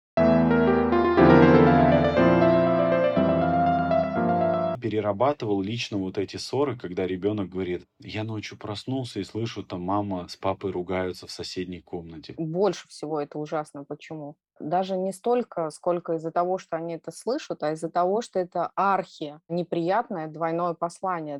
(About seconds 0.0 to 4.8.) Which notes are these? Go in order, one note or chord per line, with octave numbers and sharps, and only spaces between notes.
E2 E3 A3 E5
A#4
G4
F4
F4
E2 D3 F3 C4 E4 G4
A#4
C5
A4
F5
E5
D5
D5
A#2 F3 C4 E4 C5
E5
E5
D5
C5
D5
F2 E3 G3 C4 E5
E5
F5
F5
F5
F5
E5
E5
G2 F3 A#3 F5
F5
E5
E5